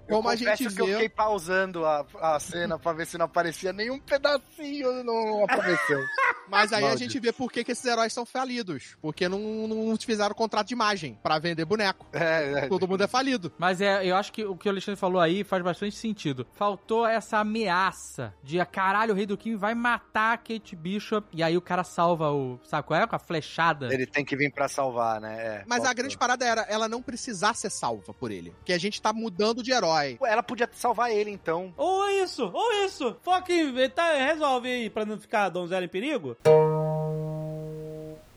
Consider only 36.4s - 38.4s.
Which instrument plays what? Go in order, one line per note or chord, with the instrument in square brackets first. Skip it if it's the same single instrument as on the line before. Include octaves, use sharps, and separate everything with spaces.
[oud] D#3 A#4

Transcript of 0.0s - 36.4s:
Como a Eu confesso gente que eu fiquei pausando a, a cena pra ver se não aparecia nenhum pedacinho, não apareceu. Mas aí a Maldito. gente vê por que, que esses heróis são falidos. Porque não, não fizeram contrato de imagem pra vender boneco. É, é. Todo mundo é falido. Mas é, eu acho que o que o Alexandre falou aí faz bastante sentido. Faltou essa ameaça de, ah, caralho, o Rei do Kim vai matar a Kate Bishop. E aí o cara salva o. Sabe qual é? Com a flechada. Ele tem que vir pra salvar, né? É, Mas a faltou. grande parada era ela não precisar ser salva por ele. Porque a gente tá mudando de herói. Ela podia salvar ele, então. Ou isso, ou isso. Fucking, ele tá, resolve aí pra não ficar a donzela em perigo.